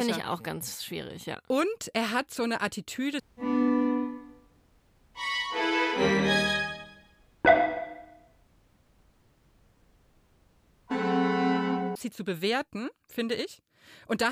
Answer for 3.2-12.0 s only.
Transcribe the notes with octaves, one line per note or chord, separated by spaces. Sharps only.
B3 D4
A#5 B5 C#6
E4 G#4 A4 B4 F5
D#2 C#3 G3 A#3 C4 B6
D#5 G#5 G#6
D#4 B4 E5 F5
F#3 A3 C4 G#4 F#5 B5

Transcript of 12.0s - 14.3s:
sie zu bewerten, finde ich. Und da